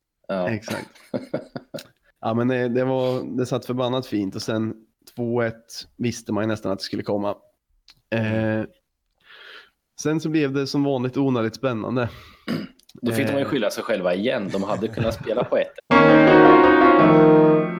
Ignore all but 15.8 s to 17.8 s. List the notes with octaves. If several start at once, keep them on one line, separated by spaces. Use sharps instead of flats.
D#3 A#3 C#4
C4 D#4
D#4 F#4
C#4 F4
C4 D#4
C#4 F4
D#3 F3 A3